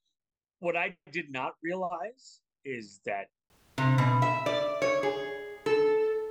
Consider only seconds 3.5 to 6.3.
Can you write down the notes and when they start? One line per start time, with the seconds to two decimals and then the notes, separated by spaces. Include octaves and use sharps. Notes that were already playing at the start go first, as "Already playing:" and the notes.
3.78 C3
3.98 B2
4.22 E5
4.46 D5
4.82 C#5
5.03 G#4
5.66 A4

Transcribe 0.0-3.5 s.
What I did not realize is that